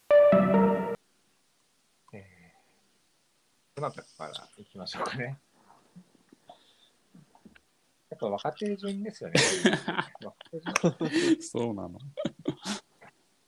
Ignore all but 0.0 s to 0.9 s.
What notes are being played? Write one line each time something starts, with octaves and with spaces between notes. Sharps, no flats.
D5
G3 E5
A#4